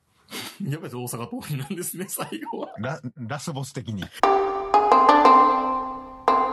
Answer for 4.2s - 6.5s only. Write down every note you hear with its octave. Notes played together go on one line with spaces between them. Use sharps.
G4
G#4
C4
D4
C4
C4